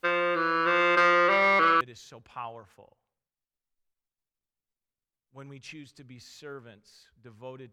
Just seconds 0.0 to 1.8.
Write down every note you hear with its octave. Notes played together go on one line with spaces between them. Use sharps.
F3
E3
F3
F3
G3
E3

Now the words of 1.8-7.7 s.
it is so powerful. when we choose to be servants devoted